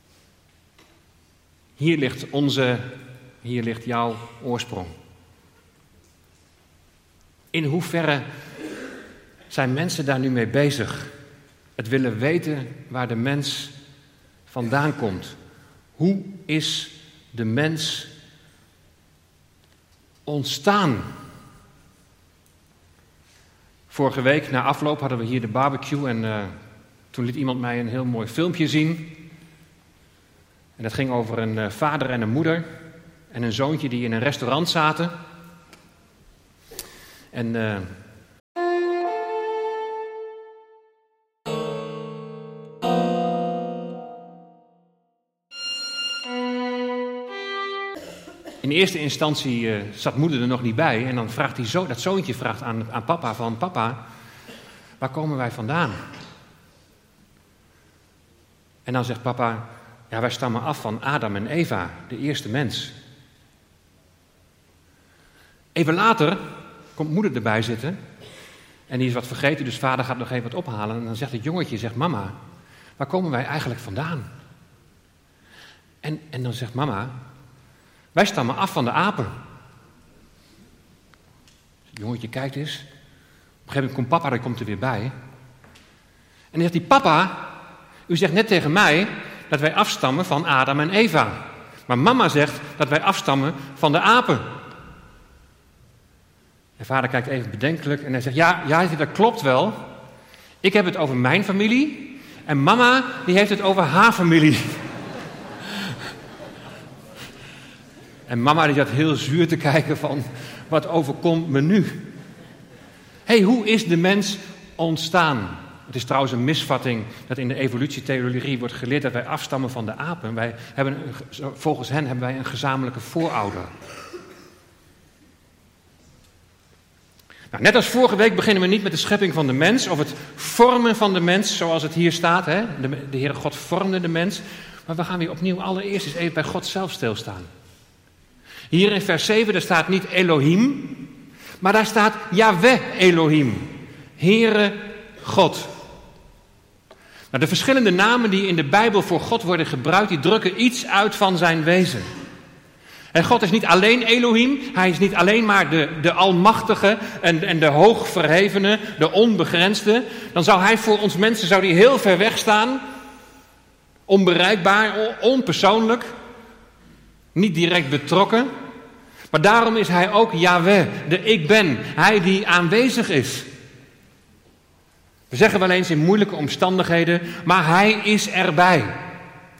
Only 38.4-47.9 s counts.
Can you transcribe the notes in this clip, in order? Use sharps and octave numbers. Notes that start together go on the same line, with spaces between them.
F4
A4
D#3 A3 C#5
F3 A#3 B3 D#4
F6
B3
G4